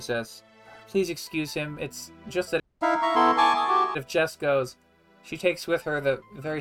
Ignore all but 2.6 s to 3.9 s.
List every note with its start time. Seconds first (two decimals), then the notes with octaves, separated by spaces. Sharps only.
2.82 D#4 E4 E5 F5
3.02 E5 A#5 C#6
3.15 B3 E4 A4 C6
3.38 G#5 A5 C#6 D6
3.57 D#6
3.68 F#4 G4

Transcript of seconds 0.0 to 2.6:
says, please excuse him. It's just that